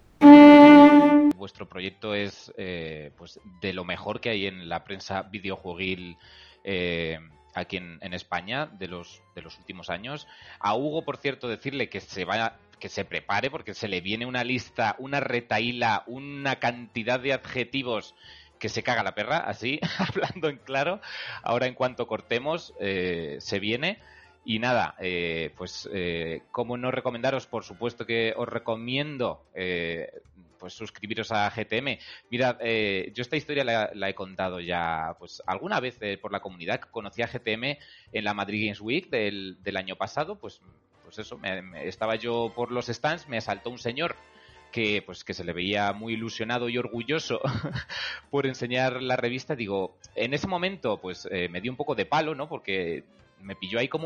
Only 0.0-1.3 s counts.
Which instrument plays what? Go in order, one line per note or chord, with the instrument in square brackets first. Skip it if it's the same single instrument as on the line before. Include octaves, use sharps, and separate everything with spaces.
[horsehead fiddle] D4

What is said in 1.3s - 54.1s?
vuestro proyecto es eh, pues de lo mejor que hay en la prensa videojueguil eh, aquí en, en, España de los, de los últimos años. A Hugo, por cierto, decirle que se vaya que se prepare porque se le viene una lista, una retaíla, una cantidad de adjetivos que se caga la perra, así, hablando en claro. Ahora en cuanto cortemos, eh, se viene. Y nada, eh, pues eh, como no recomendaros, por supuesto que os recomiendo eh, pues suscribiros a GTM. Mirad, eh, yo esta historia la, he contado ya pues alguna vez eh, por la comunidad. Conocí a GTM en la Madrid Games Week del, del año pasado, pues pues eso, me, estaba yo por los stands, me asaltó un señor que pues que se le veía muy ilusionado y orgulloso por enseñar la revista. Digo en ese momento pues eh, me dio un poco de palo no porque me pilló ahí como